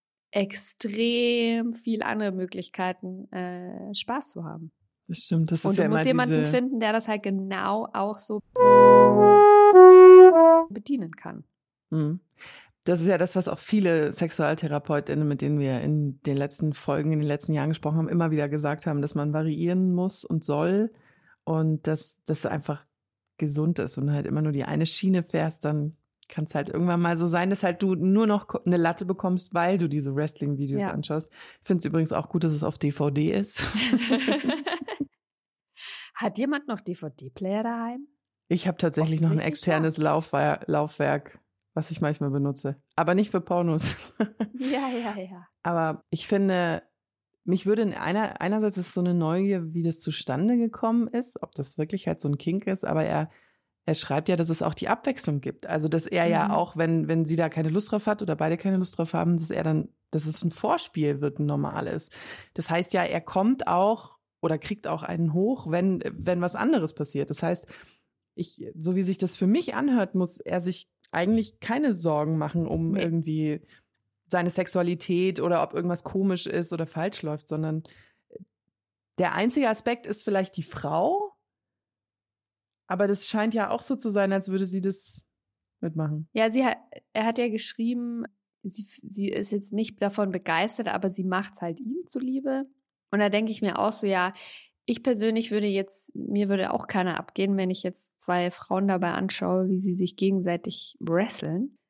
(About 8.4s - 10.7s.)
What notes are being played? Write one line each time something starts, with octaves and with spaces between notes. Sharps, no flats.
B2 G#3 B4
G#4
F#4
E4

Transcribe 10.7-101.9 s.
bedienen kann. Mhm. Das ist ja das, was auch viele SexualtherapeutInnen, mit denen wir in den letzten Folgen, in den letzten Jahren gesprochen haben, immer wieder gesagt haben, dass man variieren muss und soll und dass das einfach gesund ist und halt immer nur die eine Schiene fährst, dann kann es halt irgendwann mal so sein, dass halt du nur noch eine Latte bekommst, weil du diese Wrestling-Videos Ja. anschaust. Ich finde es übrigens auch gut, dass es auf DVD ist. Hat jemand noch DVD-Player daheim? Ich habe tatsächlich noch ein externes Laufwer Laufwerk, was ich manchmal benutze. Aber nicht für Pornos. Ja, ja, ja. Aber ich finde, mich würde in einer, einerseits ist so eine Neugier, wie das zustande gekommen ist, ob das wirklich halt so ein Kink ist, aber er, er schreibt ja, dass es auch die Abwechslung gibt. Also, dass er ja Mhm. auch, wenn, wenn sie da keine Lust drauf hat oder beide keine Lust drauf haben, dass er dann, dass es ein Vorspiel wird, ein normales. Das heißt ja, er kommt auch oder kriegt auch einen hoch, wenn, wenn was anderes passiert. Das heißt, ich, so wie sich das für mich anhört, muss er sich eigentlich keine Sorgen machen, um Nee. irgendwie seine Sexualität oder ob irgendwas komisch ist oder falsch läuft, sondern der einzige Aspekt ist vielleicht die Frau, aber das scheint ja auch so zu sein, als würde sie das mitmachen. Ja, sie hat, er hat ja geschrieben, sie, sie ist jetzt nicht davon begeistert, aber sie macht's halt ihm zuliebe. Und da denke ich mir auch so, ja, ich persönlich würde jetzt, mir würde auch keiner abgehen, wenn ich jetzt zwei Frauen dabei anschaue, wie sie sich gegenseitig wresteln.